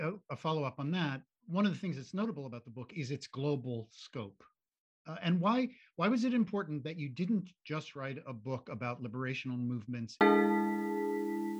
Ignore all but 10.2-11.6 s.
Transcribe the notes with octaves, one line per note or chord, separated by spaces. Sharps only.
G#3 D4 E4 G#4 A5 B6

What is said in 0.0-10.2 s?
a, a follow up on that. One of the things that's notable about the book is its global scope. Uh, and why why was it important that you didn't just write a book about liberational movements